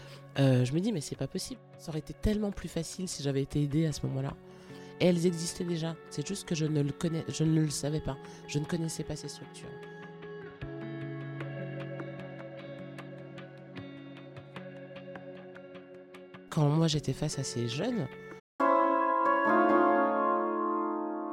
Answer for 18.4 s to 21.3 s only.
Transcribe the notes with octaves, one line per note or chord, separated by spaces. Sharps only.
C#4 E4 C5 E5
C#5
A3 D#4 F4
C#4 F4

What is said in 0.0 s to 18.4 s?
euh, je me dis mais c'est pas possible. Ça aurait été tellement plus facile si j'avais été aidée à ce moment-là. Et elles existaient déjà. C'est juste que je ne je ne le savais pas. Je ne connaissais pas ces structures. Quand moi j'étais face à ces jeunes,